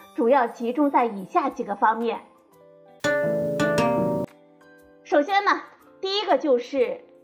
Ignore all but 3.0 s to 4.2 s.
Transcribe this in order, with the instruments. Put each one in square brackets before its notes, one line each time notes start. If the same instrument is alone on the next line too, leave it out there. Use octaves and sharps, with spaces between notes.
[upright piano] C#3 [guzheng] D4
[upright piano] E3 A3
C#3
[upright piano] E3 A3 [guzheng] D4
[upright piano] C3 [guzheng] A#3
[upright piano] D#3 F#3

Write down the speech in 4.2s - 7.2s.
首先呢，第一个就是。